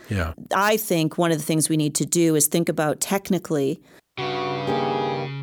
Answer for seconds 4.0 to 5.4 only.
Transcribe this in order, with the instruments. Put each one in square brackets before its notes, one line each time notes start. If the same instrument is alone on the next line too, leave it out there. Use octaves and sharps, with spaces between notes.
[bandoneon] G2 [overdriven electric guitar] C#3 [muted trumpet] F#4
[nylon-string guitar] D#3 A#3 G4 [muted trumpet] G#4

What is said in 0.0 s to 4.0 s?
Yeah. I think one of the things we need to do is think about technically